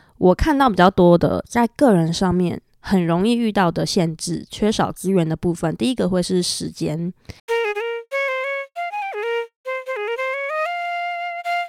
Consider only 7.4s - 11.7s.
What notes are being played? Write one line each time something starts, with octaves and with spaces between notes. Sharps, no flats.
A#4
G#4
G#4
A#4
C#5
C5
C#5
F5
G#5
G5
G#4
A#4
C5
C5
G#4
A#4
C5
C#5
D#5
F5
F5